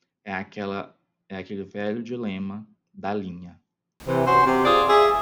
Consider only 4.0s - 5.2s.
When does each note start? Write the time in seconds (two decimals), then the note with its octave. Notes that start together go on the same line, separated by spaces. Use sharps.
4.07 C3 E3
4.26 C#4 F#4 C5
4.46 C3
4.65 F4 G#4 C5 D5
4.89 G#4 E5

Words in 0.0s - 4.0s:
É aquela é aquele velho dilema da linha.